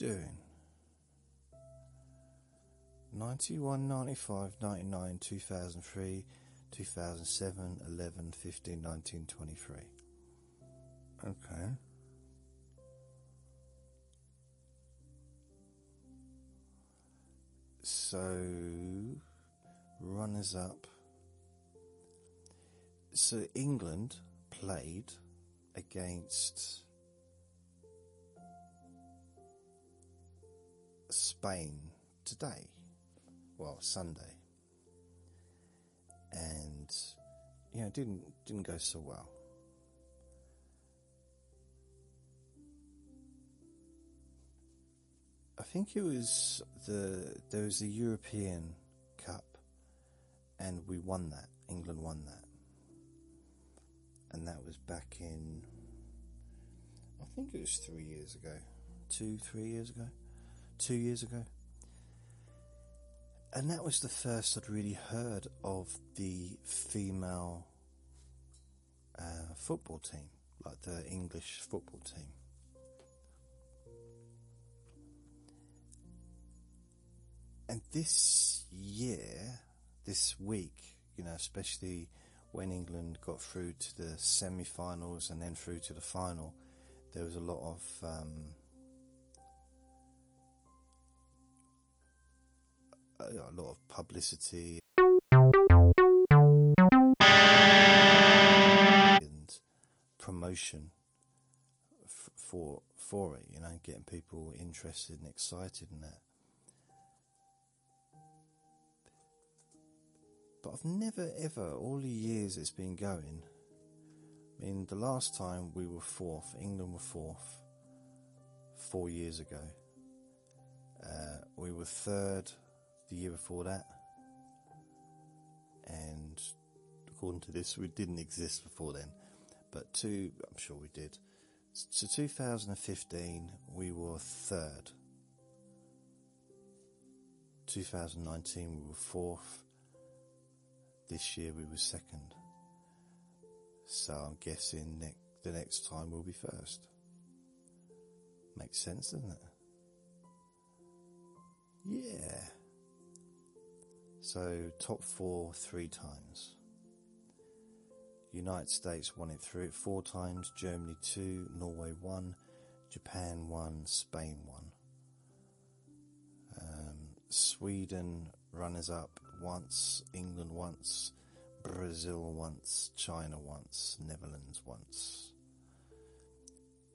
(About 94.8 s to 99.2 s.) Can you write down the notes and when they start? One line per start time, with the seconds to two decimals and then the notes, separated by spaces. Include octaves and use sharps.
94.98 F#4
95.32 C3
95.53 G4
95.70 F2
95.98 F#4
96.31 D3
96.78 F#3
96.92 C4
97.21 G3 G#3